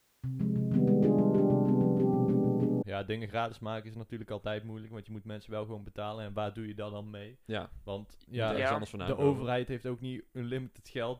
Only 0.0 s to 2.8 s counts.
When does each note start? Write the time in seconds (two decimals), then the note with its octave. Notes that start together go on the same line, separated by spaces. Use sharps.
0.24 C3
0.40 F3 G#3
0.56 C3
0.71 D#3 G3 B3
0.87 G#3
1.03 D4 F4 G#4
1.18 G3
1.35 D4 G4
1.50 C3
1.65 G3 B3
1.81 F3
1.97 C4 G4
2.13 B2
2.28 G#3 B3 D4
2.44 B2
2.60 B3 D4 G#4